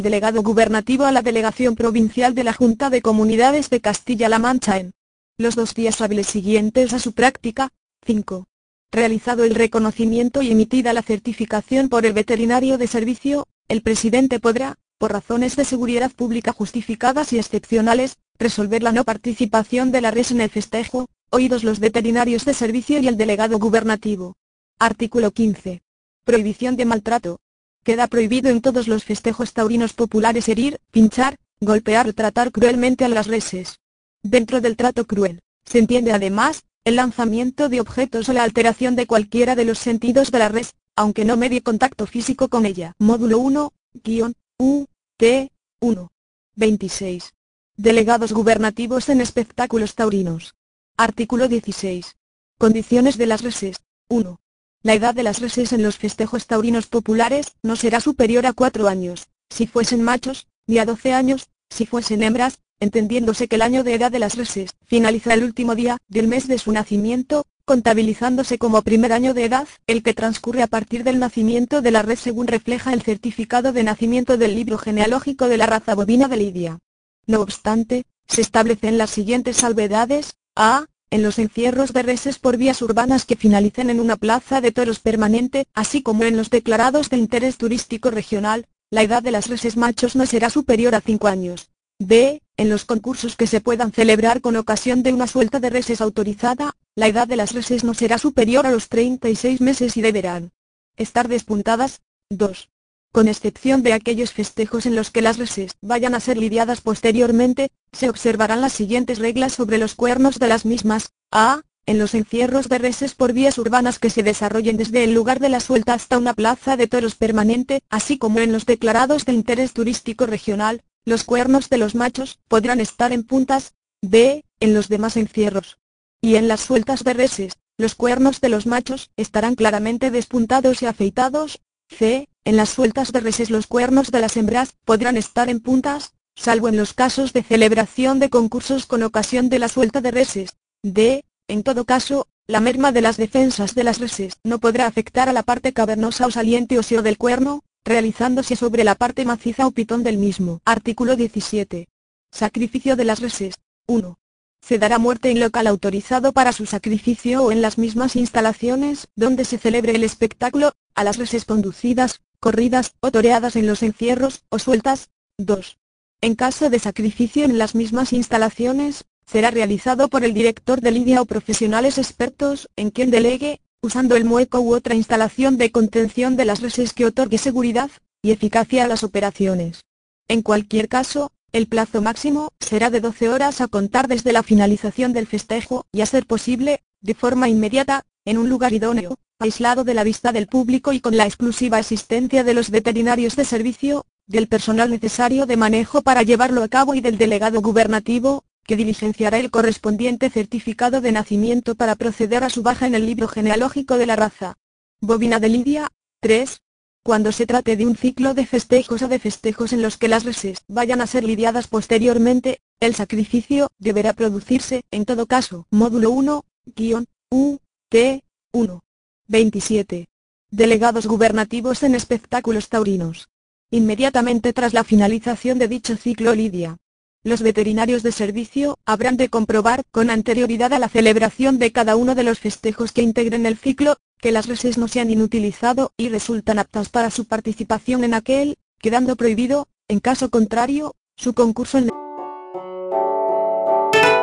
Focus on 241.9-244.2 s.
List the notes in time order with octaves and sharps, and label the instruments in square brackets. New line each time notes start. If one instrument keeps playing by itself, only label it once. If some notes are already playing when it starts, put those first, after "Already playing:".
Already playing: [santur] D4 F#4
F#4 C#5
F#3
A3 D4 G4
F#3
A3 D4 G4
[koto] A4
[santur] C#4 [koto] B4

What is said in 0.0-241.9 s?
delegado gubernativo a la delegación provincial de la Junta de Comunidades de Castilla-La Mancha en los dos días hábiles siguientes a su práctica. 5. Realizado el reconocimiento y emitida la certificación por el veterinario de servicio, el presidente podrá, por razones de seguridad pública justificadas y excepcionales, resolver la no participación de la res en el festejo, oídos los veterinarios de servicio y el delegado gubernativo. Artículo 15. Prohibición de maltrato. Queda prohibido en todos los festejos taurinos populares herir, pinchar, golpear o tratar cruelmente a las reses. Dentro del trato cruel, se entiende además, el lanzamiento de objetos o la alteración de cualquiera de los sentidos de la res, aunque no medie contacto físico con ella. Módulo 1, guion, U, T, 1. 26. Delegados gubernativos en espectáculos taurinos. Artículo 16. Condiciones de las reses. 1. La edad de las reses en los festejos taurinos populares no será superior a 4 años, si fuesen machos, ni a 12 años, si fuesen hembras, entendiéndose que el año de edad de las reses finaliza el último día del mes de su nacimiento, contabilizándose como primer año de edad, el que transcurre a partir del nacimiento de la res según refleja el certificado de nacimiento del libro genealógico de la raza bovina de Lidia. No obstante, se establecen las siguientes salvedades, a. En los encierros de reses por vías urbanas que finalicen en una plaza de toros permanente, así como en los declarados de interés turístico regional, la edad de las reses machos no será superior a 5 años. B. En los concursos que se puedan celebrar con ocasión de una suelta de reses autorizada, la edad de las reses no será superior a los 36 meses y deberán estar despuntadas. 2. Con excepción de aquellos festejos en los que las reses vayan a ser lidiadas posteriormente, se observarán las siguientes reglas sobre los cuernos de las mismas. A. En los encierros de reses por vías urbanas que se desarrollen desde el lugar de la suelta hasta una plaza de toros permanente, así como en los declarados de interés turístico regional, los cuernos de los machos podrán estar en puntas, b. en los demás encierros. Y en las sueltas de reses, los cuernos de los machos estarán claramente despuntados y afeitados, c. en las sueltas de reses los cuernos de las hembras podrán estar en puntas, salvo en los casos de celebración de concursos con ocasión de la suelta de reses, d. en todo caso, la merma de las defensas de las reses no podrá afectar a la parte cavernosa o saliente óseo del cuerno, realizándose sobre la parte maciza o pitón del mismo. Artículo 17. Sacrificio de las reses. 1. Se dará muerte en local autorizado para su sacrificio o en las mismas instalaciones donde se celebre el espectáculo, a las reses conducidas, corridas o toreadas en los encierros o sueltas. 2. En caso de sacrificio en las mismas instalaciones, será realizado por el director de lidia o profesionales expertos en quien delegue, usando el mueco u otra instalación de contención de las reses que otorgue seguridad y eficacia a las operaciones. En cualquier caso, el plazo máximo será de 12 horas a contar desde la finalización del festejo y a ser posible, de forma inmediata, en un lugar idóneo, aislado de la vista del público y con la exclusiva asistencia de los veterinarios de servicio, del personal necesario de manejo para llevarlo a cabo y del delegado gubernativo, que diligenciará el correspondiente certificado de nacimiento para proceder a su baja en el libro genealógico de la raza. Bobina de Lidia, 3. Cuando se trate de un ciclo de festejos o de festejos en los que las reses vayan a ser lidiadas posteriormente, el sacrificio deberá producirse, en todo caso. Módulo 1, guion, U, T, 1. 27. Delegados gubernativos en espectáculos taurinos. Inmediatamente tras la finalización de dicho ciclo lidia, los veterinarios de servicio habrán de comprobar con anterioridad a la celebración de cada uno de los festejos que integren el ciclo, que las reses no se han inutilizado y resultan aptas para su participación en aquel, quedando prohibido, en caso contrario, su concurso en